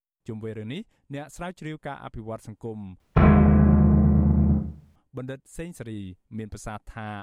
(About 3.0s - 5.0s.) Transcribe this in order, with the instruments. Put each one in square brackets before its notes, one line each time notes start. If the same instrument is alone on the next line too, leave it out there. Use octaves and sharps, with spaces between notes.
[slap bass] F1 D#2 D3 G#3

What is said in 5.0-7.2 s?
បណ្ឌិតសេងសេរីមានប្រសាសន៍ថា